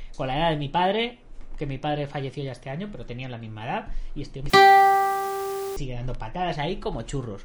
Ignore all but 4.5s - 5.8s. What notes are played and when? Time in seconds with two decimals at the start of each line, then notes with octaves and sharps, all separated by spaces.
4.53 G4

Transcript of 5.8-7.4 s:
sigue dando patadas ahí como churros.